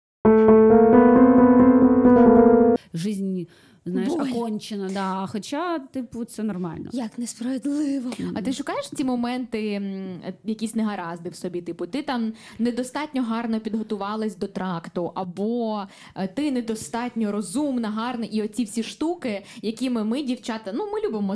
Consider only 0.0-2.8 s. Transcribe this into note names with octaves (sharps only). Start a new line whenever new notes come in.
A3
A3
A#3
B3
C4
B3
C4
B3
B3
A#3
A3
A#3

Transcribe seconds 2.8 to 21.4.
жизнь, знаєш, Боль. окончена. Да. Хоча, типу, це нормально. Як несправедливо. А ти шукаєш ці моменти, якісь негаразди в собі? Типу, ти там недостатньо гарно підготувалась до тракту, або е, ти недостатньо розумна, гарна, і оці всі штуки, якими ми, дівчата, ну ми любимо